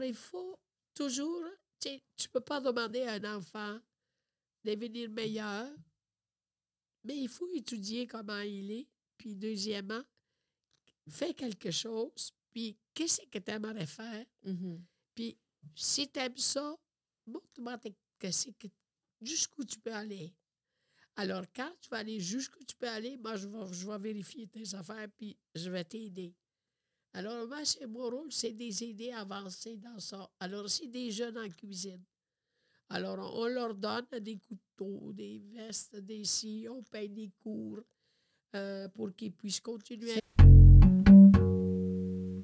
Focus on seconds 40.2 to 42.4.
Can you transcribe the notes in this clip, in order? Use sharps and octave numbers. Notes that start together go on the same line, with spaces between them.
F1
F#3
G3
F#2